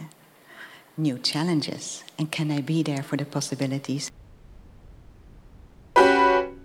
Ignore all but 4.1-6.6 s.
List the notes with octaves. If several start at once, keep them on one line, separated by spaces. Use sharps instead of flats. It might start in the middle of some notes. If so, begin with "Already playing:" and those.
C#4 F#4 G4 B4